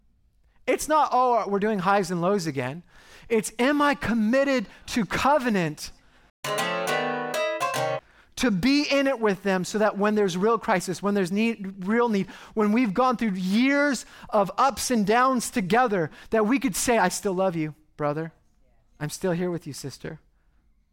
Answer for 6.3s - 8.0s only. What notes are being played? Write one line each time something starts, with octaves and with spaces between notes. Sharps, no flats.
D3 G#3 C4
F3 A3 C4 C#4
D#3 G3 A3 B3
E4 D#5
C5 C#5 F5
C3 D#3 C#4